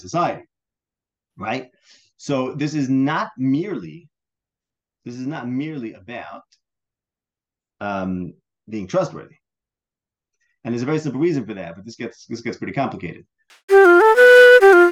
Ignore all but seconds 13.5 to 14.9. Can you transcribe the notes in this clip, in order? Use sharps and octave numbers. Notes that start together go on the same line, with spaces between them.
G4
F4
A4
B4
G4
F4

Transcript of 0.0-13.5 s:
society, right? So this is not merely this is not merely about um, being trustworthy. And there's a very simple reason for that, but this gets this gets pretty complicated.